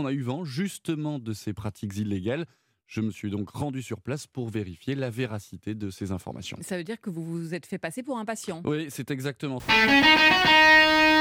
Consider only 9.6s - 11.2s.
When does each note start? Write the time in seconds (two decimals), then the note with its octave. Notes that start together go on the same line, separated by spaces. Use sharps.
9.69 A3
9.88 C#4
10.03 D#4
10.17 D#4
10.31 F#4
10.45 D#4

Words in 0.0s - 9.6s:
On a eu vent justement de ces pratiques illégales je me suis donc rendu sur place pour vérifier la véracité de ces informations. Ça veut dire que vous vous êtes fait passer pour un patient Oui, c'est exactement